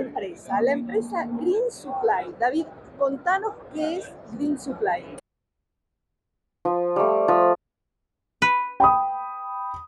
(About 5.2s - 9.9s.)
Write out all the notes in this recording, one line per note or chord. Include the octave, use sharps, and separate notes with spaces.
F3
G3 A3
F3
B4
G5 B5 D#6